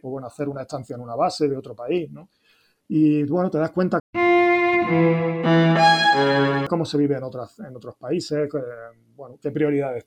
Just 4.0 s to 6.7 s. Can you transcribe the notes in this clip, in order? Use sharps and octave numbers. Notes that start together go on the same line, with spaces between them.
F4
E3
E3
G#5
C#3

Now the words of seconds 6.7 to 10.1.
cómo se vive en, otras, en otros países, bueno, qué prioridades